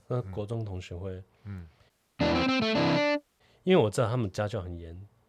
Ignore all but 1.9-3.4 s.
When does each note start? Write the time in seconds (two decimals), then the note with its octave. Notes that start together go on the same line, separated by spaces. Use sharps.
2.21 E2 E3 D4
2.35 C4
2.48 C4
2.62 A3
2.75 C3 E3 D4